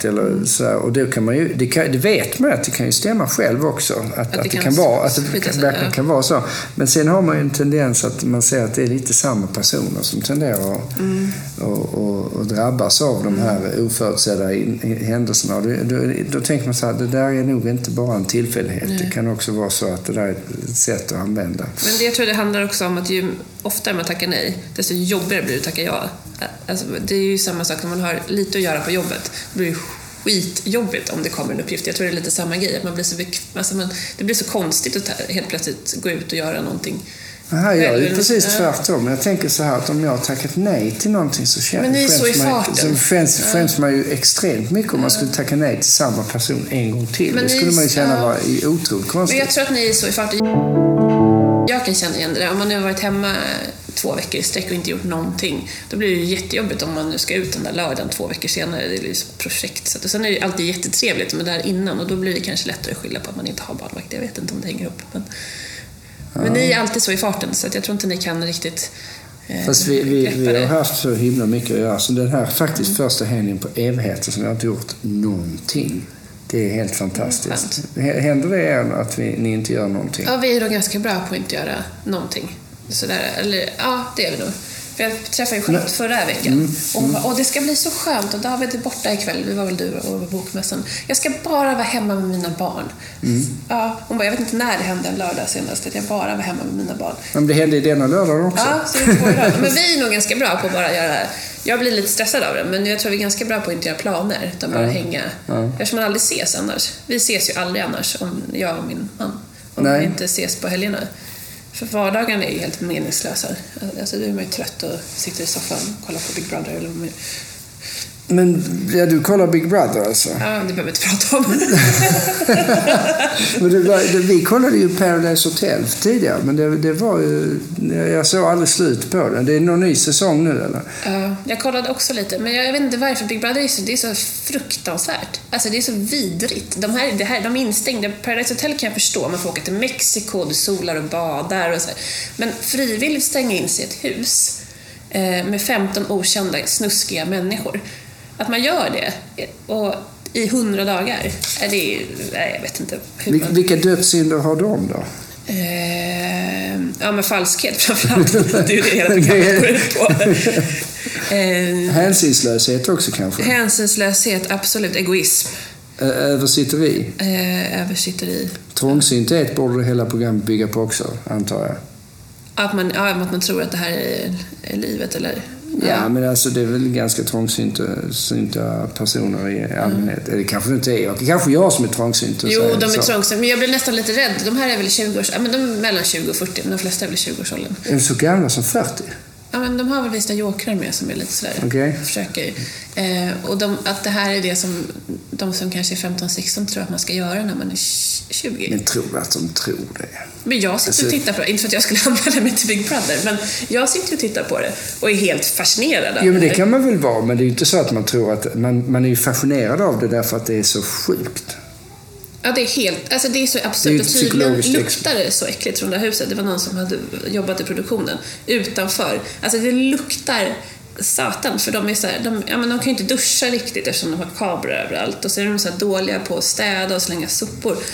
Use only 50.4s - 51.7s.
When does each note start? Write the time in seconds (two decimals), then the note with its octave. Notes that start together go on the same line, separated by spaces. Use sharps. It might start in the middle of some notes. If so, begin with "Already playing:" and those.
Already playing: A3 B4
50.54 D3
50.75 E4
50.97 A3
51.19 A2
51.40 D4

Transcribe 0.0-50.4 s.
Eller så här. Och då kan man ju, det, kan, det vet man att det kan ju stämma själv också. Att, att, det, kan, vara, att det verkligen ja. kan vara så. Men sen har man ju en tendens att man ser att det är lite samma personer som tenderar att Mm. och, och, och drabbas av de här oförutsedda in- in- händelserna. Då, då, då tänker man så här, det där är nog inte bara en tillfällighet. Det kan också vara så att det där är ett sätt att använda. Men det, jag tror det handlar också om att ju oftare man tackar nej, desto jobbigare blir det att tacka ja. Alltså, det är ju samma sak när man har lite att göra på jobbet. Det blir skitjobbigt om det kommer en uppgift. Jag tror det är lite samma grej. Att man blir så alltså man, det blir så konstigt att helt plötsligt gå ut och göra någonting. Det här gör ju precis tvärtom. Jag tänker så här att om jag har tackat nej till någonting så Men skäms man, så skäms, skäms man ju extremt mycket om man skulle tacka nej till samma person en gång till. Men det skulle man ju känna ja. var i- otroligt Men konstigt. jag tror att ni är så i farten.